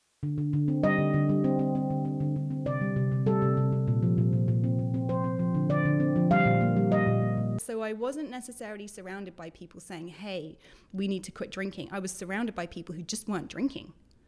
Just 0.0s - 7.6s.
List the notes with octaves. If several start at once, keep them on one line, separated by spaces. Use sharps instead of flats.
D3
D3
D3
C4
G3 D#5
D3
D3
G3
C4
C4
C4
D3
C4
D3
D3
C4
C3 D5
G3
C3
C3
G3 A4
C3
C3
C3
A#2
F3
A#2
A#2
A#2
C4
A#2
C4
F3 C5
C4
F3
D3
D3 D5
D3
C4
F3
G3 F5
A#2
A#3
G3
G3 D#5
A#2
A#2
A#2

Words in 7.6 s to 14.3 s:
So I wasn't necessarily surrounded by people saying, hey, we need to quit drinking. I was surrounded by people who just weren't drinking.